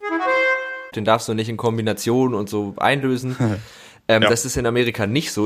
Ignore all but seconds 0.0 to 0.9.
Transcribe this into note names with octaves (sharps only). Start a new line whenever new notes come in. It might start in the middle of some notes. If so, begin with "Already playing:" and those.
G#4
E4
F#4
C5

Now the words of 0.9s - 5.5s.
den darfst du nicht in Kombination und so einlösen. Ähm, ja. Das ist in Amerika nicht so.